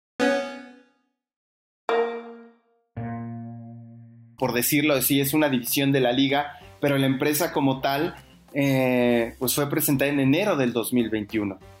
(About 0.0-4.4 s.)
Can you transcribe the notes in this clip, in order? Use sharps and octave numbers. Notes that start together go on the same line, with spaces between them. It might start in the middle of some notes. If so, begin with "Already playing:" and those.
B3 C#4
A#3
A#2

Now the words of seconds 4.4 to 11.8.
Por decirlo así, es una división de la liga pero la empresa como tal eh, pues fue presentada en enero del 2021